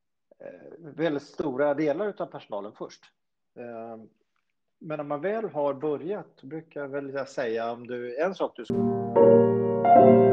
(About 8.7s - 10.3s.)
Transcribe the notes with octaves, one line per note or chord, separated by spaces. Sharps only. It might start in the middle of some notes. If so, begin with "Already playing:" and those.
Already playing: A#2 G3
A#2 G3 A#4 C#5
F5
A#2 G3 C5 E5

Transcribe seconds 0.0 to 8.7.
Eh, väldigt stora delar av personalen först. Eh, men när man väl har börjat, brukar jag väl säga om du, en sak du